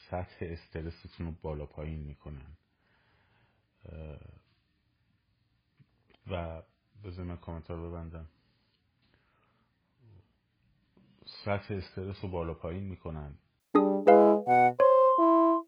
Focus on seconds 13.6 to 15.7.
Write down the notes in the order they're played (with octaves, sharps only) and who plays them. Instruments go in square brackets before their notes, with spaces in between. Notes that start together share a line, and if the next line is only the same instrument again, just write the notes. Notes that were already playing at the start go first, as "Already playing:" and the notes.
[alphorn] G3 [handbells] D4 G#4 D#6
[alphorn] G#3 [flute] E4 [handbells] G#4 B4 F5
[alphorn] B2 [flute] F#5
[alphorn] C5 [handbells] C#5 [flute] C6
[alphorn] E4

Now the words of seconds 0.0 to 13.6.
سطح استرستون رو بالا پایین می‌کنن. و بذار من کامنتار ببندم. سطح استرس رو بالا پایین می‌کنن